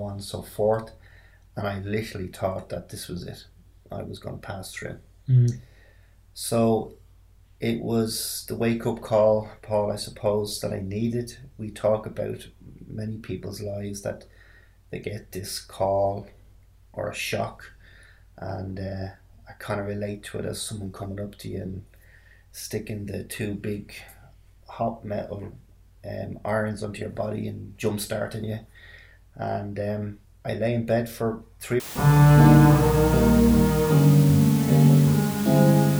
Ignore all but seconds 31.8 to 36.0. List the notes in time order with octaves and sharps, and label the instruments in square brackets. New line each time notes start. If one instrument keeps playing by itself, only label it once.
[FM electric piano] B1 [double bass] D3
[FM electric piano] A#2 G3 A#3 D#4
[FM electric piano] B1 [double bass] D#3
[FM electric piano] A#2 G3 A#3 D#4
[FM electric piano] G2 [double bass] D#3
[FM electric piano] D3 G3 A#3 C#4
[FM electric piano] G2 [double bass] A3
[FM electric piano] D3 G3 A#3 C#4
[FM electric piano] G2 [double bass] G#3
[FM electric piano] D3 G3 C4 E4 [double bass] G#3